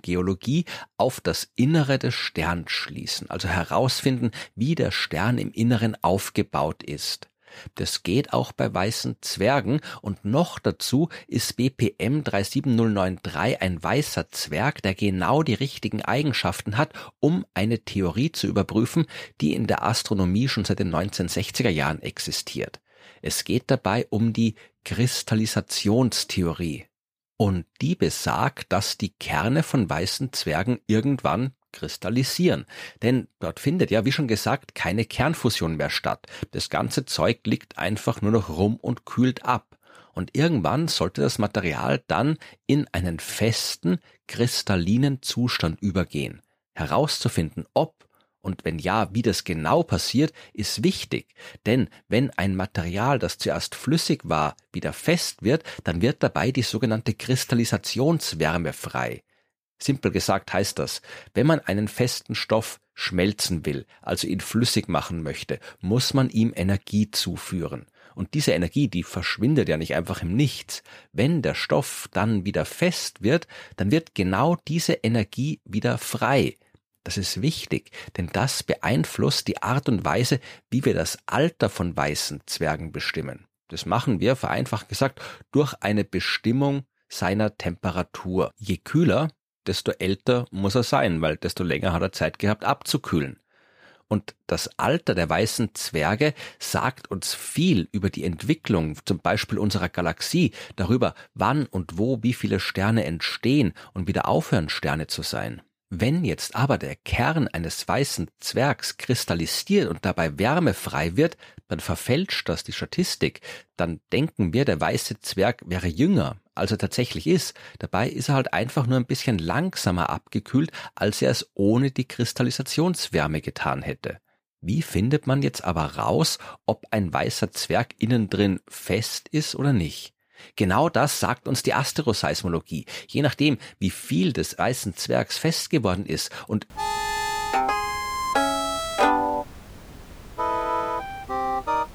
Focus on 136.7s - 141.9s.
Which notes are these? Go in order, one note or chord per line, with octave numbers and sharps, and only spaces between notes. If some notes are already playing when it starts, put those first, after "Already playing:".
G#4 A5
C3
G#4 C6
C#4 E5
G3 B3 D4
E4 A4 B4 D#5
G5
C4 G4
D#4 A#4 D5 D#6